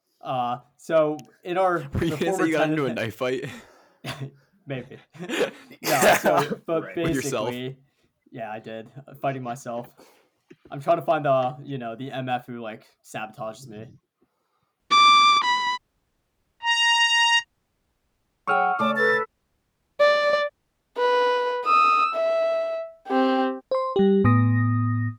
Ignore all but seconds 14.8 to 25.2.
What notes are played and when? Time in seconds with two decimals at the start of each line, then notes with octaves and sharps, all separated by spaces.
14.91 D6
15.44 B5
16.63 A#5
18.47 F#3 G#4 F#5 G5 C#6 E6 F6
18.79 C#3 A3 D5 A5 D6
18.96 A4 B4 A6
20.00 D5
20.98 B4
21.65 D#6 E6
22.15 E5
23.07 C4 G4
23.71 C5 C6
23.96 G3 G4
24.24 A2 B3 D#6 A#6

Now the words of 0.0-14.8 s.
Uh, so in our Were you gonna say you got into a knife fight? maybe. yeah. So, but right. basically, yeah, I did fighting myself. I'm trying to find the you know the MF who like sabotages me.